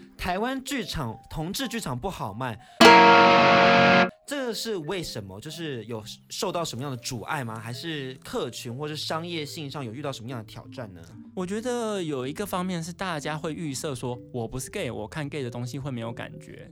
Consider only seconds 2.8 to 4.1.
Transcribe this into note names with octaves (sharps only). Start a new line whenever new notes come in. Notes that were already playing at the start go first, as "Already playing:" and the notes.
F#3 A#3 E4 A#4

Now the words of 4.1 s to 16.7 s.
这个是为什么？就是有受到什么样的阻碍吗？还是客群或是商业性上有遇到什么样的挑战呢？我觉得有一个方面是大家会预设说，我不是 gay，我看 gay 的东西会没有感觉。